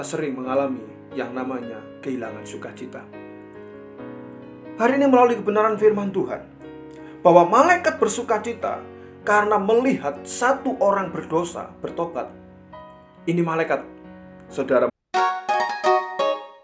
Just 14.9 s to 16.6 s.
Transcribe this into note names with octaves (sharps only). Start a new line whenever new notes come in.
F#4 A#4 C#5 F#5
F#4 D#5 G#5
A#5
G#5
F#4 D#5 A#5
D#4 G#4 C#5